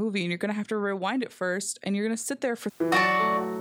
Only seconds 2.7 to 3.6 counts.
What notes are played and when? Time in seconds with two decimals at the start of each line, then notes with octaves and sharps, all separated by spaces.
2.80 E3
2.91 F#3 F#4 D5 A5
3.19 A3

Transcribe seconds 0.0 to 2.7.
movie and you're gonna have to rewind it first and you're gonna sit there for